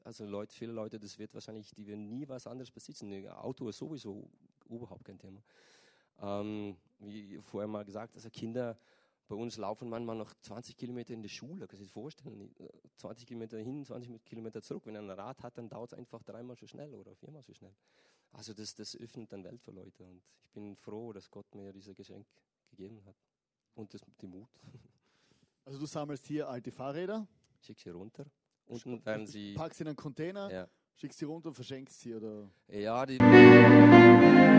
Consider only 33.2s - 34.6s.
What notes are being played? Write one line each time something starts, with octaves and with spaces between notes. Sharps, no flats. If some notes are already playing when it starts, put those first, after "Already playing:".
Already playing: A#2 G3 B3 D4
F#4
F4
D#3 G#3 C4 F4